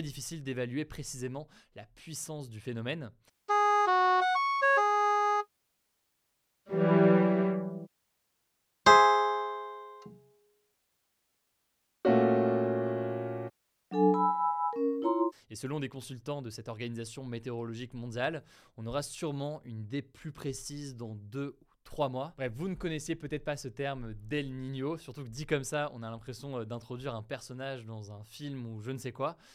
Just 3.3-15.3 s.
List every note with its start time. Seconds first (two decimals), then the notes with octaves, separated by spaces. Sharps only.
3.49 G#4
3.87 F#4
4.21 F#5
4.35 C#6
4.62 C#5
4.77 G#4
6.71 E3 F#3 G3
8.87 G#4 C5 E5
12.05 A#2 A3 A#3 C#4 F#4
13.91 F#3 D4 A4 G#5
14.14 G#5 B5 E6
14.73 C#4 A#4
15.02 E4 F4 C#5 A#5 C6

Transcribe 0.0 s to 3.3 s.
difficile d'évaluer précisément la puissance du phénomène.